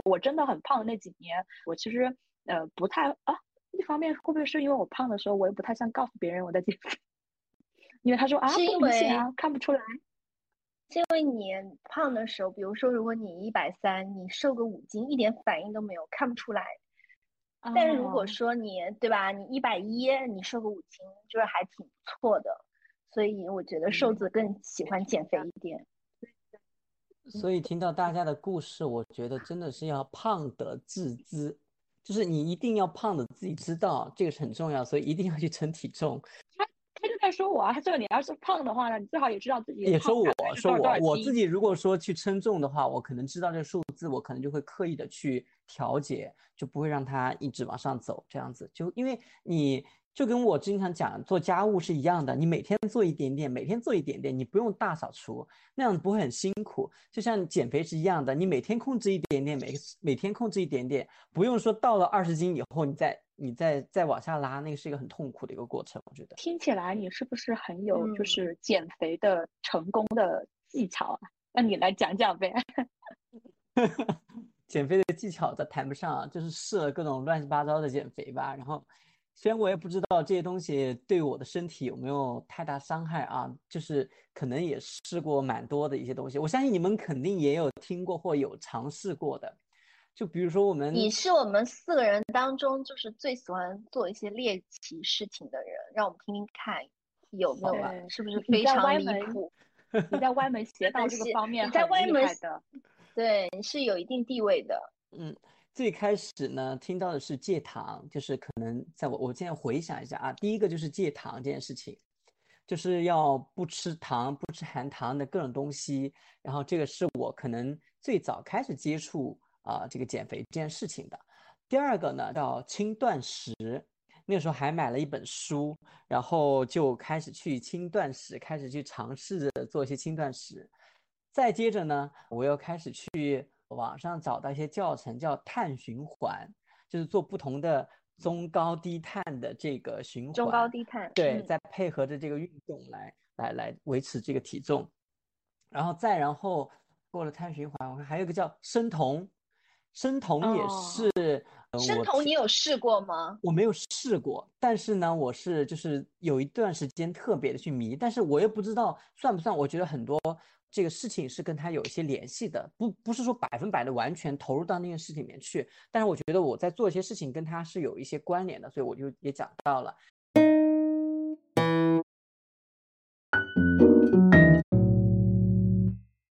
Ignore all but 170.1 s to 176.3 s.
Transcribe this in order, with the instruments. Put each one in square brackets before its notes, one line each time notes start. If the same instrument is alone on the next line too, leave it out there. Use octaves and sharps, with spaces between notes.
[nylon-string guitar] D#4
E3
[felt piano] F#6
F2
A#3 B3 D4 D#4 F#4 A#4
F#3
D#2 D3 E3 D#5 A#6
[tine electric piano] B1 A2 F#3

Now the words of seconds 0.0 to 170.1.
我真的很胖的那几年，我其实呃不太啊，一方面会不会是因为我胖的时候，我也不太想告诉别人我在减肥，因为他说啊不明显啊，看不出来。是因为你胖的时候，比如说，如果你一百三，你瘦个五斤，一点反应都没有，看不出来。但是如果说你，对吧？你一百一，你瘦个五斤，就是还挺不错的。所以我觉得瘦子更喜欢减肥一点。所以听到大家的故事，我觉得真的是要胖得自知，就是你一定要胖的自己知道，这个是很重要，所以一定要去称体重。他他就在说我啊，这个你要是胖的话呢，你最好也知道自己也说我说我我自己如果说去称重的话，我可能知道这个数字，我可能就会刻意的去调节，就不会让它一直往上走，这样子就因为你。就跟我经常讲做家务是一样的，你每天做一点点，每天做一点点，你不用大扫除，那样不会很辛苦。就像减肥是一样的，你每天控制一点点，每每天控制一点点，不用说到了二十斤以后，你再你再再往下拉，那个是一个很痛苦的一个过程。我觉得听起来你是不是很有就是减肥的成功的技巧啊？那你来讲讲呗。减肥的技巧咱谈不上，就是试了各种乱七八糟的减肥吧，然后。虽然我也不知道这些东西对我的身体有没有太大伤害啊，就是可能也试过蛮多的一些东西。我相信你们肯定也有听过或有尝试过的，就比如说我们，你是我们四个人当中就是最喜欢做一些猎奇事情的人，让我们听听看有没有啊，是不是非常离谱？你在歪门 邪道这个方面，你在歪门的，对，你是有一定地位的，嗯。最开始呢，听到的是戒糖，就是可能在我我现在回想一下啊，第一个就是戒糖这件事情，就是要不吃糖、不吃含糖的各种东西。然后这个是我可能最早开始接触啊这个减肥这件事情的。第二个呢叫轻断食，那个时候还买了一本书，然后就开始去轻断食，开始去尝试着做一些轻断食。再接着呢，我又开始去。网上找到一些教程，叫碳循环，就是做不同的中高低碳的这个循环。中高低碳。对，再配合着这个运动来来来维持这个体重，然后再然后过了碳循环，我看还有一个叫生酮，生酮也是。生酮你有试过吗？我没有试过，但是呢，我是就是有一段时间特别的去迷，但是我又不知道算不算。我觉得很多。这个事情是跟他有一些联系的，不不是说百分百的完全投入到那件事情里面去，但是我觉得我在做一些事情跟他是有一些关联的，所以我就也讲到了。